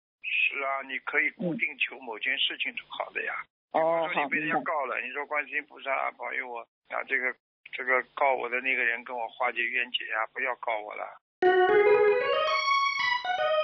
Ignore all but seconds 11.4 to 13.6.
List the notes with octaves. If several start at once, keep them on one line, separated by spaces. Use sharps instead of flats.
F#4
G#4
B4
G#4
B4
C#5
D#5
C#6
B5
F#5
D#5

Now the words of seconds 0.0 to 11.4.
是啊，你可以固定求某件事情就好的呀。嗯哦，说你被人。家告了，你说观世音菩萨保佑我啊，这个这个告我的那个人跟我化解冤结呀，不要告我了，